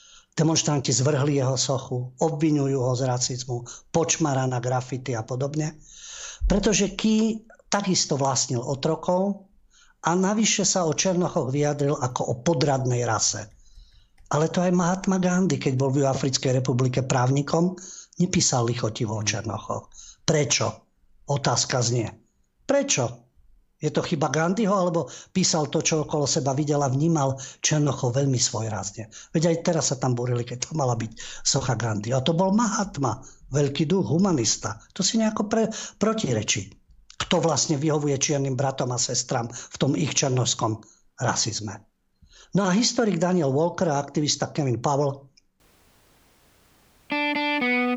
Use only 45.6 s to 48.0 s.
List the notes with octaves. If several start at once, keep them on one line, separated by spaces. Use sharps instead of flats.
D4
D4
B3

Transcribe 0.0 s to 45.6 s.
Demonstranti zvrhli jeho sochu, obvinujú ho z racizmu, počmara na grafity a podobne. Pretože Key takisto vlastnil otrokov a navyše sa o Černochoch vyjadril ako o podradnej rase. Ale to aj Mahatma Gandhi, keď bol v Africkej republike právnikom, nepísal lichotivo o Černochoch. Prečo? Otázka znie. Prečo? Je to chyba Gandhiho, alebo písal to, čo okolo seba videl a vnímal Černochov veľmi svojrázne. Veď aj teraz sa tam burili, keď to mala byť socha Gandhi. A to bol Mahatma, veľký duch, humanista. To si nejako pre, protirečí. Kto vlastne vyhovuje čiernym bratom a sestram v tom ich černovskom rasizme. No a historik Daniel Walker a aktivista Kevin Powell